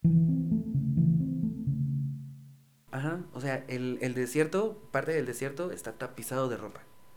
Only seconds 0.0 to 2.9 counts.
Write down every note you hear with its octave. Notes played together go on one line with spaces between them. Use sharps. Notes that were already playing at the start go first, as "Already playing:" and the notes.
E3
C4
A3
C#3
E3
C4
A3
C#3